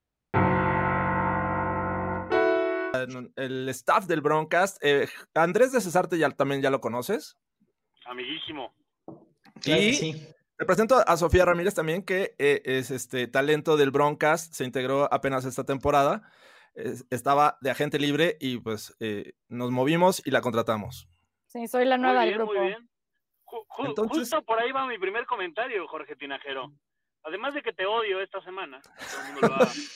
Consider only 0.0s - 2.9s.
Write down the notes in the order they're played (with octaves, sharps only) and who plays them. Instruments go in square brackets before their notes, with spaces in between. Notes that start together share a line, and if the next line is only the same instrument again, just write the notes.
[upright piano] F#1 B1 F#3
E4 F#4 A4